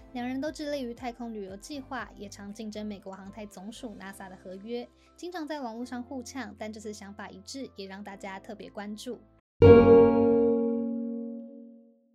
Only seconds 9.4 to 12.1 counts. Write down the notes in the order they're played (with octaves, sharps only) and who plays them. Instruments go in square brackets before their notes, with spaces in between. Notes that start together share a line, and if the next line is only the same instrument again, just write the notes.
[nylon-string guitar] A#3 C#4 A#4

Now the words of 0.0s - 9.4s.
两人都致力于太空旅游计划，也常竞争美国航太总署 NASA 的合约，经常在网络上互呛。但这次想法一致，也让大家特别关注。